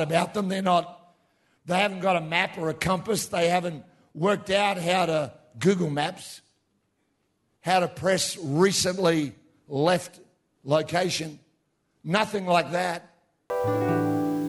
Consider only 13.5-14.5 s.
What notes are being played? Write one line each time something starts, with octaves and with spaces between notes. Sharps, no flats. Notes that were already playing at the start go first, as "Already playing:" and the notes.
Already playing: G4 B4 D5 E5
A2 D4
E4
F#4
E3 E4 G4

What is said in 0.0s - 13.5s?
about them. They're not, they haven't got a map or a compass. They haven't worked out how to Google Maps, how to press recently left location. Nothing like that.